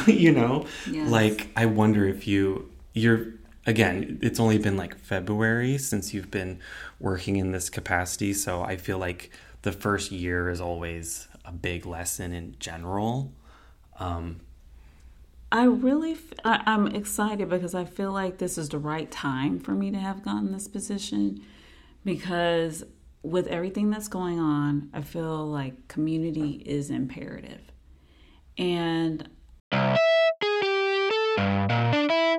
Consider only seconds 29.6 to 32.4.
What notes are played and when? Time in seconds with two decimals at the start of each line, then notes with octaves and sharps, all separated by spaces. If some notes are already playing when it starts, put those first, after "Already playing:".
29.73 C2
29.96 E5
30.42 G#4
30.62 G4
31.11 A4
31.37 G2
31.70 A#2
31.93 D4
32.10 E4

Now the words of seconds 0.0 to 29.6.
you know? Yes. Like, I wonder if you, you're, again, it's only been like February since you've been working in this capacity. So I feel like the first year is always a big lesson in general. Um, I really, f- I, I'm excited because I feel like this is the right time for me to have gotten this position because with everything that's going on, I feel like community is imperative. And